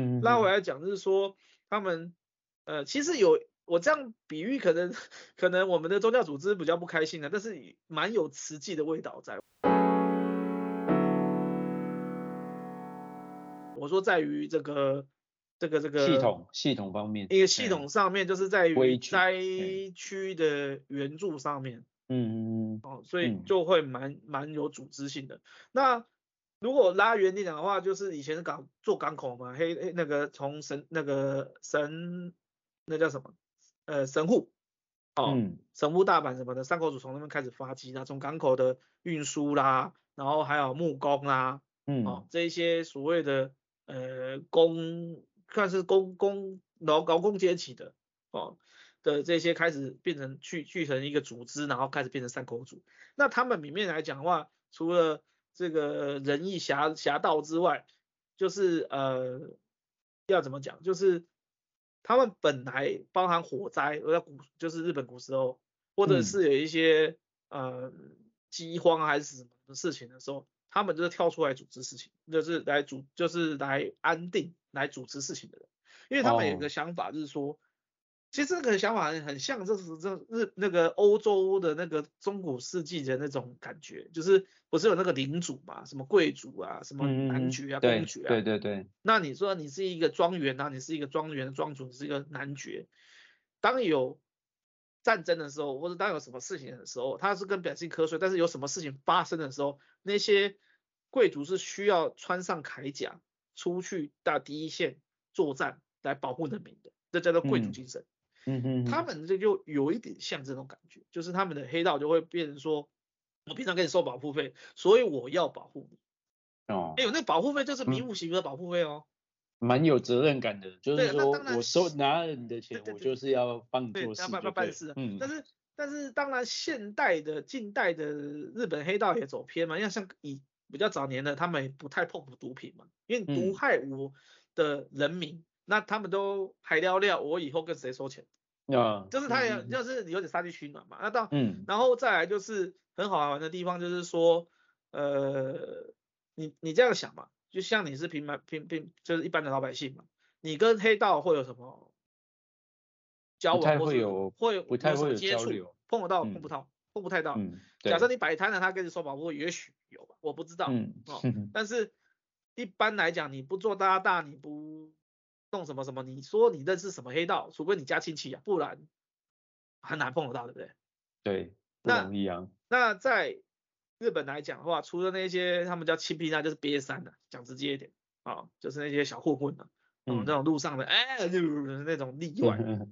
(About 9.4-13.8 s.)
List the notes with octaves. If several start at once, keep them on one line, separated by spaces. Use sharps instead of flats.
F#3 A3 C#4 G#4 B4
D3 F#3 B3 E4 A4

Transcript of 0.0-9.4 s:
拉回来讲，就是说他们，呃，其实有我这样比喻，可能可能我们的宗教组织比较不开心的，但是蛮有实际的味道在。